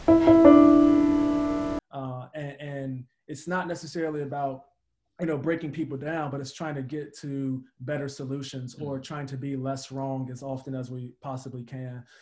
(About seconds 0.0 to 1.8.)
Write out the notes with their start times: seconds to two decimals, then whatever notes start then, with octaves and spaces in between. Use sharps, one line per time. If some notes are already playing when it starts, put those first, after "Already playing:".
0.08 E4
0.27 E4
0.45 D4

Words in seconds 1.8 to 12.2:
Uh, and, and it's not necessarily about you know breaking people down but it's trying to get to better solutions or mm-hmm. trying to be less wrong as often as we possibly can.